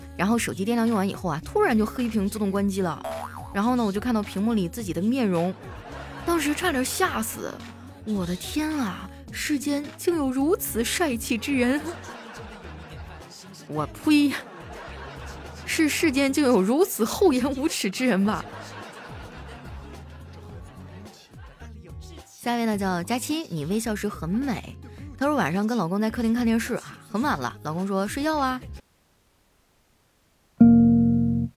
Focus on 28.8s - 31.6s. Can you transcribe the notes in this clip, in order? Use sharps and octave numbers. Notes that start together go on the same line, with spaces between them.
F1 A#3